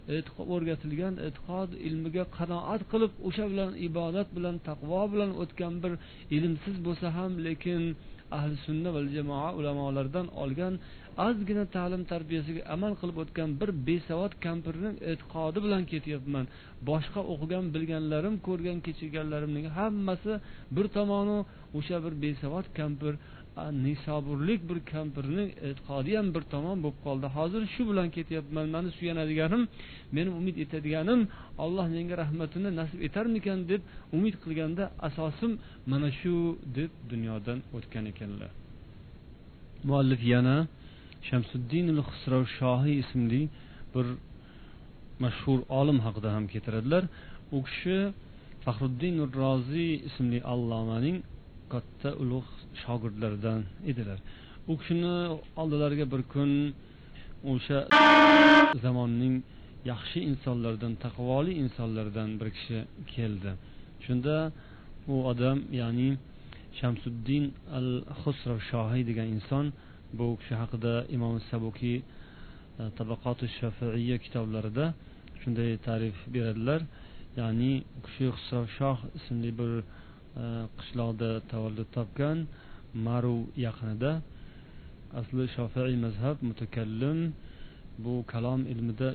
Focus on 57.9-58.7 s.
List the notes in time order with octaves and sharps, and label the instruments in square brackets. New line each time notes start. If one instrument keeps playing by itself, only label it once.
[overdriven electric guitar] D4 D#4